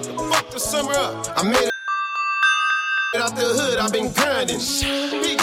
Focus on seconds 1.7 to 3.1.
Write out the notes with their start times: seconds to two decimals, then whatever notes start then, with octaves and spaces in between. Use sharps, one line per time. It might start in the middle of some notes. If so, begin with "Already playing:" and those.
Already playing: G6
1.88 D6
2.16 D6
2.43 D#6 G6
2.70 G6
2.98 G6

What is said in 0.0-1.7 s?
to fuck the summer up. I made